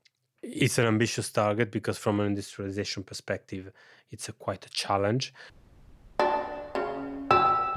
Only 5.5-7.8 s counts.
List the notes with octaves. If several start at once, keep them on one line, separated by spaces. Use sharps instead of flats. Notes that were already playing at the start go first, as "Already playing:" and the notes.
D4
C#3
G4 E6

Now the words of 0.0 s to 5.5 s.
it's an ambitious target because from an industrialization perspective it's a quite a challenge